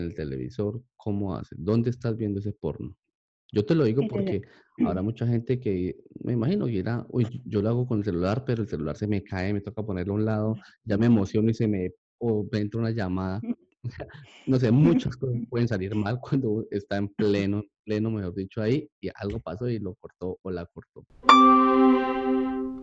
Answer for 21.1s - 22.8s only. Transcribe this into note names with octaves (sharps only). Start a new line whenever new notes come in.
C4 G4 D6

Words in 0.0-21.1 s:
el televisor, ¿cómo haces? ¿Dónde estás viendo ese porno? Yo te lo digo porque habrá mucha gente que, me imagino, que dirá, uy, yo lo hago con el celular, pero el celular se me cae, me toca ponerlo a un lado, ya me emociono y se me o entra una llamada. no sé, muchas cosas pueden salir mal cuando está en pleno, pleno, mejor dicho, ahí y algo pasó y lo cortó o la cortó.